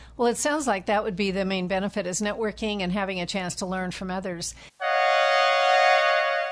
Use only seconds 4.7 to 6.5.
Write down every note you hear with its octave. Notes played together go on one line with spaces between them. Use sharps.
C#5 D#5 F5 F#5